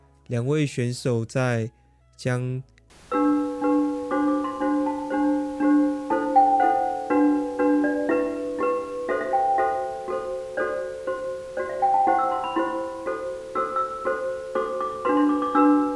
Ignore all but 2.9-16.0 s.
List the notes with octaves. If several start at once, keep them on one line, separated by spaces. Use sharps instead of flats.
D4 G4 B4 E6
D4 G4 B4
D4 F#4 C5 D6
D6
C6
D4 F#4 C5 C6
A5
D4 G4 C5
D4 G4 C5
E4 A4 C5 A5
G5
E4 A4 C5 F#5
D4 F#4 B4
D4 F#4 B4
D5
E4 G4 B4 E5
E4 G4 B4
F#4 A4 C5 E5
E5
G5
F#4 A4 C5 E5
F#4 A4 C5
F#4 A4 C5 D5
F#4 C5
F#4 C5 D5
E5
G5
A5
E4 G4 C5 F#5
E6
C6
B5
E4 G4 C5 C6
F#4 A4 C5
F#4 A4 C5 E6
E6
F#4 A4 C5
F#4 A4 C5 D6
D6
D4 F#4 B4 C6
C6
D6
D6
D4 F#4 B4 E6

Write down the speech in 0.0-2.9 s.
两位选手在将